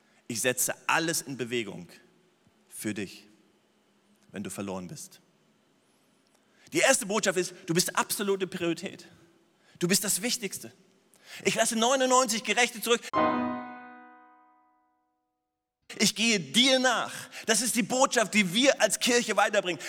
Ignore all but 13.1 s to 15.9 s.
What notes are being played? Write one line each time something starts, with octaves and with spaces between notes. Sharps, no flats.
B3 D#4 C6